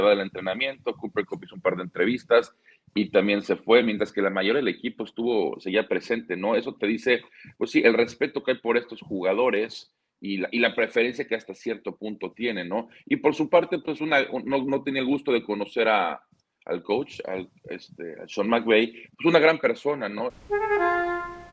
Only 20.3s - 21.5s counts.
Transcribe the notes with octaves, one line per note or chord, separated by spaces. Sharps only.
G#4
A4
G#4
F4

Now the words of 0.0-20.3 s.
va del entrenamiento, Cooper Cup hizo un par de entrevistas y también se fue, mientras que la mayoría del equipo estuvo, seguía presente, ¿no? Eso te dice, pues sí, el respeto que hay por estos jugadores, y la, y la, preferencia que hasta cierto punto tiene, ¿no? Y por su parte, pues una, no, no tenía el gusto de conocer a, al coach, al, este, Sean McVay, pues una gran persona, ¿no?